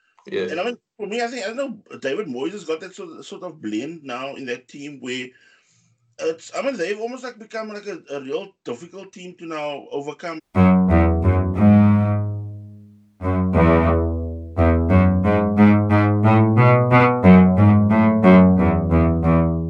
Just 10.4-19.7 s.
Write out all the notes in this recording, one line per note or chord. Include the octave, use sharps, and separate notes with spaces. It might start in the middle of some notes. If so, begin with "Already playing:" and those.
F#2
E2
F#2
G#2
F#2
E2
E2
F#2
G#2
G#2
G#2
A2
B2
B2
F#2
G#2
A2
F#2
E2
E2
E2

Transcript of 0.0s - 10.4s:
Yeah. And I mean, for me, I think I don't know. David Moyes has got that sort of, sort of blend now in that team where it's. I mean, they've almost like become like a, a real difficult team to now overcome.